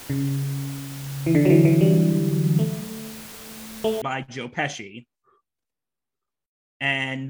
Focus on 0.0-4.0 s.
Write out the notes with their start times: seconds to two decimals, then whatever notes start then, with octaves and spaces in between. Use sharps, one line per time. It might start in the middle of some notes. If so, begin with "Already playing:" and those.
0.10 C#3
1.26 E3
1.35 D3
1.45 F#3
1.50 E3
1.65 E3
1.81 G3
2.59 A3
3.84 A3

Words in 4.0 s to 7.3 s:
by Joe Pesci. And